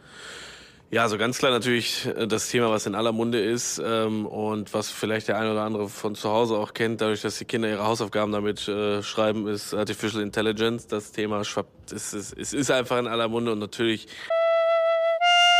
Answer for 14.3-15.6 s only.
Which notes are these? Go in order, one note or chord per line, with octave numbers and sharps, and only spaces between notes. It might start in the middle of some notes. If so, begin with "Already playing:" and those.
Already playing: E5
F5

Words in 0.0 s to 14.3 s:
Ja, so ganz klar natürlich äh, das Thema, was in aller Munde ist ähm, und was vielleicht der eine oder andere von zu Hause auch kennt, dadurch, dass die Kinder ihre Hausaufgaben damit äh, schreiben, ist Artificial Intelligence. Das Thema schwappt, es ist, es ist einfach in aller Munde und natürlich